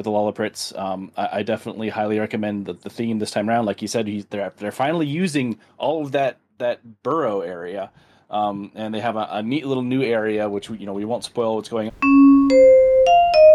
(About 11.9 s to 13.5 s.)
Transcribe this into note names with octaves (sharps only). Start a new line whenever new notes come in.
C#4
C5
F5
D#5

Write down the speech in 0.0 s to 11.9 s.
with the Loporrits. Um, I, I definitely highly recommend the, the theme this time around. Like you said, he's, they're they're finally using all of that that burrow area, um, and they have a, a neat little new area, which we, you know we won't spoil what's going